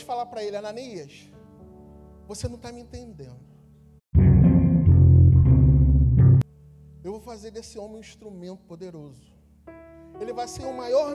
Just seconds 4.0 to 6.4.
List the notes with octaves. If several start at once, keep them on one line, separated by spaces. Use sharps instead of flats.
C#2 F#2 C3 F#3
E3 F3 A#3 C4
F2 C3
E1
C#2 B2 C4
G2 C3 F3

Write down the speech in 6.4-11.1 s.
Eu vou fazer desse homem um instrumento poderoso. Ele vai ser o maior